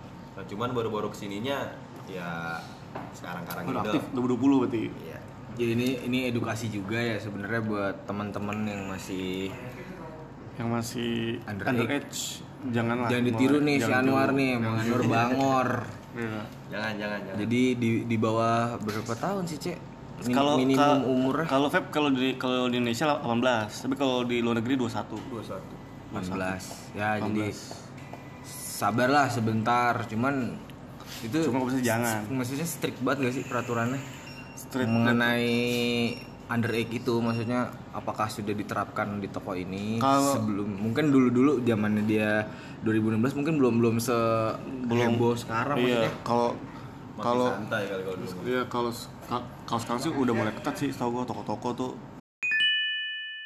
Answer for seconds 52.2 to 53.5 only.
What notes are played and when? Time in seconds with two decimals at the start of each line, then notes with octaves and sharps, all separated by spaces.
52.43 D#7
52.51 A6
52.60 F#7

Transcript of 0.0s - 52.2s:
nah cuman baru-baru ke sininya ya sekarang-karang Udah gitu aktif 2020 berarti Iya. Jadi ini ini edukasi juga ya sebenarnya buat teman-teman yang masih yang masih Under underage janganlah jangan ditiru nih si jangan Anwar tiru. nih, Bang Anwar Bangor. Iya. jangan jangan jangan Jadi di di bawah berapa tahun sih, Cek? Min- kalau minimum ka- umurnya kalau vape kalau di kalau di Indonesia 18 tapi kalau di luar negeri 21 21 18. Ya, jadi sabarlah sebentar. Cuman itu Cuma maksudnya jangan. Maksudnya strict banget gak sih peraturannya? Strict mengenai underage itu maksudnya apakah sudah diterapkan di toko ini Kalau- sebelum mungkin dulu-dulu zamannya dia 2016 mungkin belum belum se heboh sekarang Iya, maksudnya. kalau kalau santai kali kalau dulu. Iya kalau ka- kalau sekarang sih udah mulai ketat sih tau gue toko-toko tuh